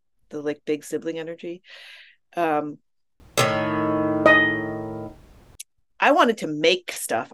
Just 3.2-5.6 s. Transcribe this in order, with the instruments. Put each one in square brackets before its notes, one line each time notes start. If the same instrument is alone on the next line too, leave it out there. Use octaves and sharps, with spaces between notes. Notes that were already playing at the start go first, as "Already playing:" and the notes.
[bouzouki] A2 D#3 C#5
[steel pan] D#5